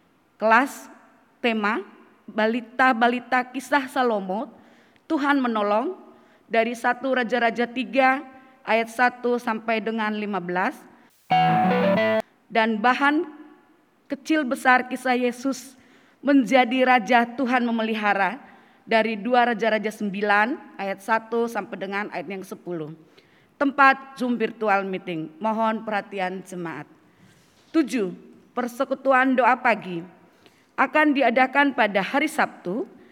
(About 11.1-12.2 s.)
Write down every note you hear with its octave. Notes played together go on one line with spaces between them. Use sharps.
E3 F#5
A2
F#3
B4
A2 D5
A3 E5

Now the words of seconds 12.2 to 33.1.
dan bahan kecil besar kisah Yesus menjadi raja Tuhan memelihara dari dua Raja-Raja 9 ayat 1 sampai dengan ayat yang 10. Tempat Zoom virtual meeting. Mohon perhatian jemaat. 7. Persekutuan doa pagi akan diadakan pada hari Sabtu